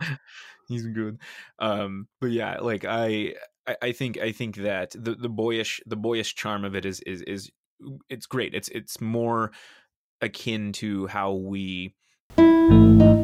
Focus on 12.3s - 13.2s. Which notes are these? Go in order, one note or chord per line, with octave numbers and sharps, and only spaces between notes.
E4
A1 G#2 E3 A3
D#4